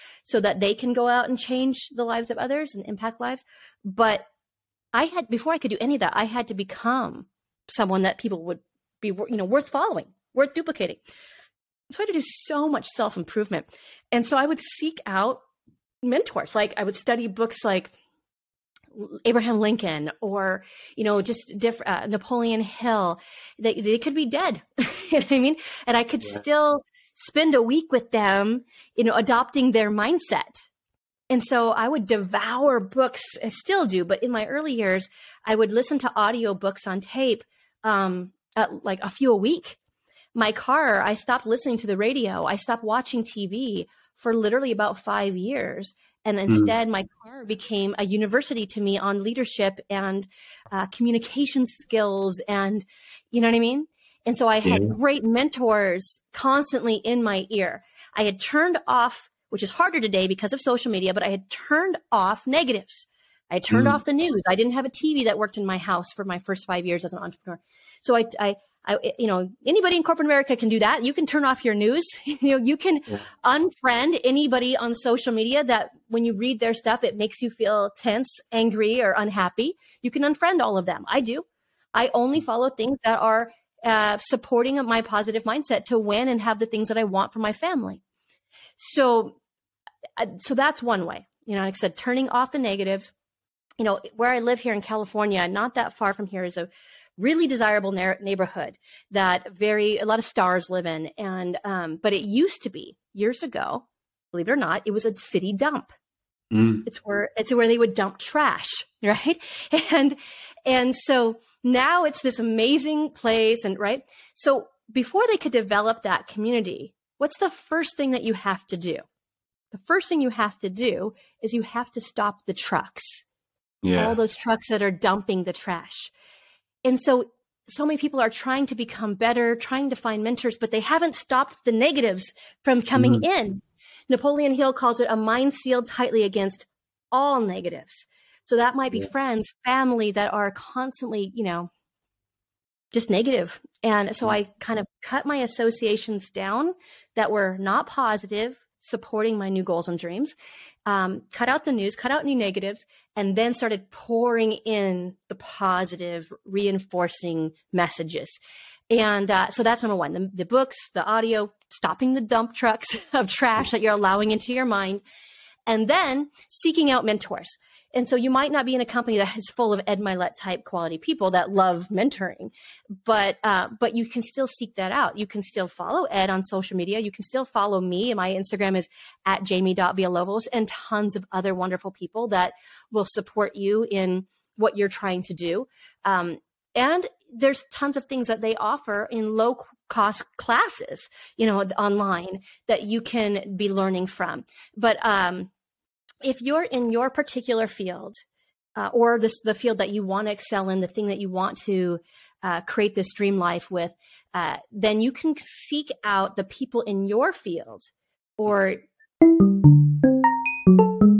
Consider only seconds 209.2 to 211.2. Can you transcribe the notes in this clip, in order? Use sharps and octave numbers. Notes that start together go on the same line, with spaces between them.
E4
G3
D3
C4
A#5
D#7
F#3
A4
G#3